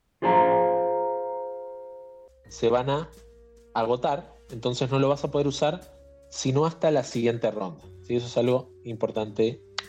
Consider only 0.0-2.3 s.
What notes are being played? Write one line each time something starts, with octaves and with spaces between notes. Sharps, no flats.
F4 G#4 C5 F5 F#5 A#5